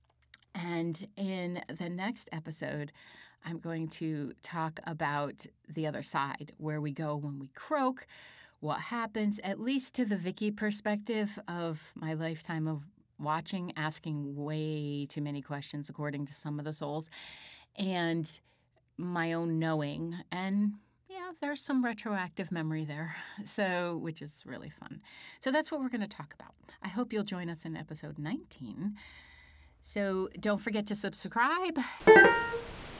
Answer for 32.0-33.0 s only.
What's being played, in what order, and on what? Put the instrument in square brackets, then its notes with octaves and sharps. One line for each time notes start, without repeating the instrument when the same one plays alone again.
[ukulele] A4
G4
A#4